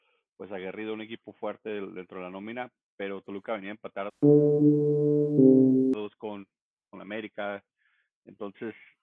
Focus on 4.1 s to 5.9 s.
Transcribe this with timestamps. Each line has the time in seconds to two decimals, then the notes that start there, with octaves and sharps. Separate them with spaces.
4.23 D3
4.61 D3
5.38 C3